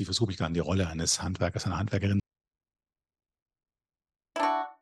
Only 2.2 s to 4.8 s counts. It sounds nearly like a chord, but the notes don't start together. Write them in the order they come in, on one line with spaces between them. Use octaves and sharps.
E4 D4 F#4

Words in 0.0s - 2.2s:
ich versuche mich gerade in die Rolle eines Handwerkers, einer Handwerkerin